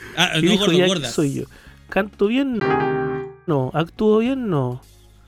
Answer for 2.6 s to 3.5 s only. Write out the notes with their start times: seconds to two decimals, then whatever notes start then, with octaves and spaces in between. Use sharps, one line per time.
2.61 D2 C3 D#3 G4
2.70 G#4
2.80 G4